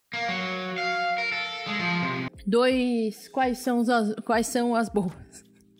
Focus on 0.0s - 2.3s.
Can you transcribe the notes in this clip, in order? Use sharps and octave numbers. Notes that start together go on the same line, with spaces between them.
A#3
F#3
F5
A#4
A4
G#3
F3
C3